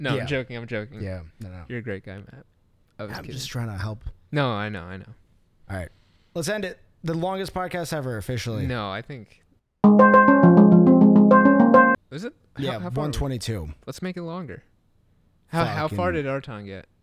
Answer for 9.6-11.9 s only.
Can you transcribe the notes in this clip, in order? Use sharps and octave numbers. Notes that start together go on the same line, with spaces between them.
G#3
C5
C5
C#4
F3
G#3
F3
C4
G#3
G#3
C5
C#4
A#3
C5